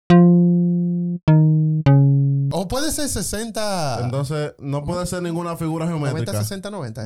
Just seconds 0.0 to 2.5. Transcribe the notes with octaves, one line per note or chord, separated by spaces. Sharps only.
F3
D#3
C#3